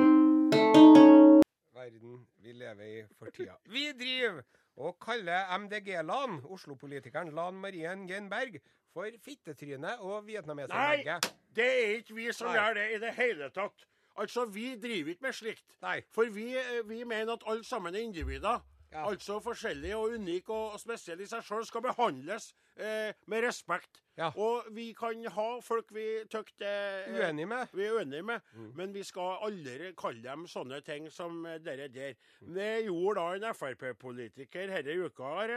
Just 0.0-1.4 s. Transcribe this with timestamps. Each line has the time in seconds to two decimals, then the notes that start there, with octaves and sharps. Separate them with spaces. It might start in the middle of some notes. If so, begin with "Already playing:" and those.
Already playing: C4 D#4
0.52 A3
0.74 D#4
0.95 C#4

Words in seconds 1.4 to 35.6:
verden vi lever i for tida. Vi driver og kaller MDG-Lan, Oslo-politikeren Lan Marien Genberg, for fittetryne og Nei! vietnameserlegge. Det er ikke vi som Nei. gjør det i det hele tatt. Altså, vi driver ikke med slikt. Nei. For vi, eh, vi mener at alle sammen er individer. Ja. Altså forskjellig og unik og, og spesielle i seg sjøl skal behandles eh, med respekt. Ja. Og vi kan ha folk vi tykter eh, uenige med. Vi er uenige med, Mm. men vi skal aldri kalle dem sånne ting som eh, dere der. Det gjorde da en Frp-politiker denne uka.